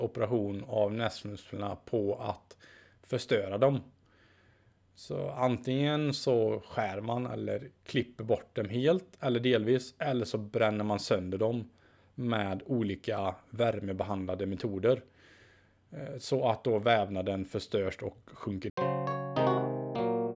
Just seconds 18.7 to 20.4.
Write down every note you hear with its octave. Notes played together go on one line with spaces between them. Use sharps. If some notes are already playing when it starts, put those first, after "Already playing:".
C#3 F#3 C5
C#5
C3 D#3 G#3 D#4
F#4
A#2 F#3 A#3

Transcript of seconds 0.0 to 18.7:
operation av näsmusklerna på att förstöra dem. Så antingen så skär man eller klipper bort dem helt eller delvis eller så bränner man sönder dem med olika värmebehandlade metoder. Eh, så att då vävnaden förstörs och sjunker